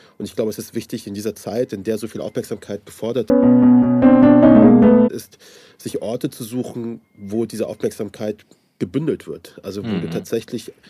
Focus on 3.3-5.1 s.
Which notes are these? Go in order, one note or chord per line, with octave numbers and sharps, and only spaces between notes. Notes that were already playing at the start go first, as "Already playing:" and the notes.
Already playing: B3 C#4
B2
B2
B2
B2 C4 D4
B2 C4 D4
B2 C#4 D#4
A3
B2 G#3 A#3
B2 A3 B3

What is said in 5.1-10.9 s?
ist, sich Orte zu suchen, wo diese Aufmerksamkeit gebündelt wird. Also wo mhm. du tatsächlich